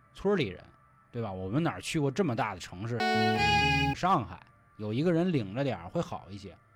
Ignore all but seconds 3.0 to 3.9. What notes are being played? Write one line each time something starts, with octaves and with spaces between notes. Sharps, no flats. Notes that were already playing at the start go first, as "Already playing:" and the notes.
Already playing: A3 F#4
A2
D#2 G#4
C#3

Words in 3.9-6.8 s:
上海有一个人领着点儿会好一些。